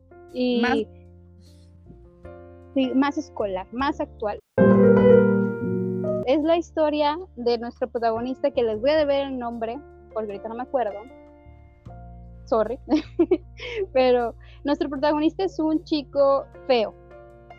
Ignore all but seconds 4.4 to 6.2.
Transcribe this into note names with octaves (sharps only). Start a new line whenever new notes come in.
A#2 G3 C5
B4
A#4
B4
A#4
A#2 F#3
D#5